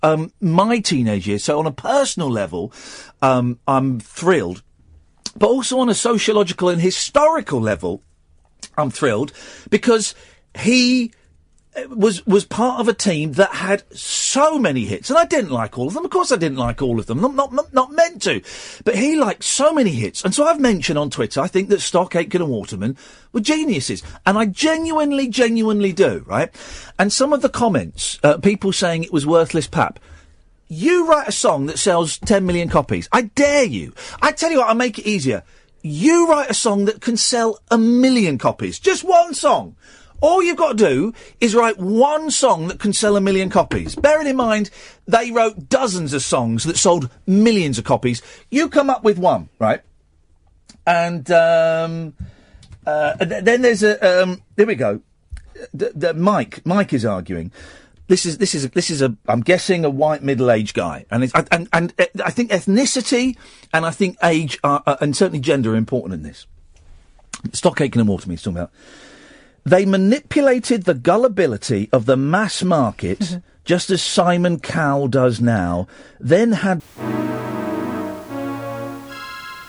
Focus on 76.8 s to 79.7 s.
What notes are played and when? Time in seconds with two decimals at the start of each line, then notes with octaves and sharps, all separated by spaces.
76.95 G2 B2 A3 D#4 E4
78.26 A#2 C#4
79.06 C6 E6 F6 G#6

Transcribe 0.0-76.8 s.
um, my teenage years. So on a personal level, um, I'm thrilled, but also on a sociological and historical level. I'm thrilled because he uh, was was part of a team that had so many hits, and I didn't like all of them. Of course, I didn't like all of them. Not not not, not meant to, but he liked so many hits, and so I've mentioned on Twitter. I think that Stock, Aitken, and Waterman were geniuses, and I genuinely, genuinely do. Right, and some of the comments, uh, people saying it was worthless pap. You write a song that sells 10 million copies. I dare you. I tell you what, I'll make it easier. You write a song that can sell a million copies. Just one song. All you've got to do is write one song that can sell a million copies. Bearing in mind, they wrote dozens of songs that sold millions of copies. You come up with one, right? And, um, uh, th- then there's a, um, there we go. Mike, Mike is arguing. This is this is this is a I'm guessing a white middle aged guy, and and and uh, I think ethnicity and I think age are, uh, and certainly gender are important in this. Stock Aitken and Waterman he's talking about. They manipulated the gullibility of the mass market, just as Simon Cowell does now, then had